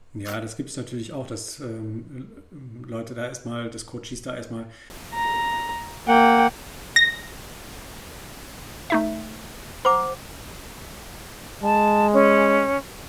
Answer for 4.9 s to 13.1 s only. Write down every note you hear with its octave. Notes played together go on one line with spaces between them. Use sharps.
A#5
A#3 F#5 G5
A#6
A3 D#4 E5
C5 F#5 A#5 D6
G#3 A5
C#4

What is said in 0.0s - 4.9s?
Ja, das gibt es natürlich auch, dass ähm, Leute da erstmal, dass Coaches da erstmal